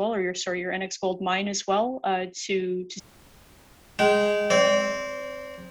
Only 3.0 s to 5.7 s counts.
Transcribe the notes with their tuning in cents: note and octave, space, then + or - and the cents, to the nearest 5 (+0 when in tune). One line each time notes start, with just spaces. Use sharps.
G#3 +0 G5 -30
C4 +0 D5 -35